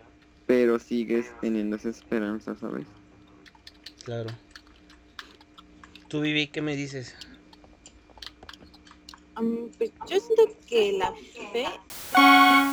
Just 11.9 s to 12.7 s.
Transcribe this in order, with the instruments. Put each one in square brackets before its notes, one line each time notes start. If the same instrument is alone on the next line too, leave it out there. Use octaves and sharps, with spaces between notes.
[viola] C#4 [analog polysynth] F#5 C#6